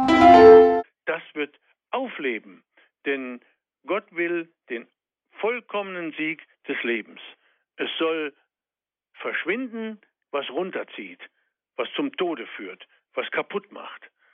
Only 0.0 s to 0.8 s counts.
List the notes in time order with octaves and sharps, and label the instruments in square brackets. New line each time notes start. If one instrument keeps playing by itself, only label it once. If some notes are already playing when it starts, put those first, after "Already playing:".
Already playing: [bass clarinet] C4
[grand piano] E4
F4
A4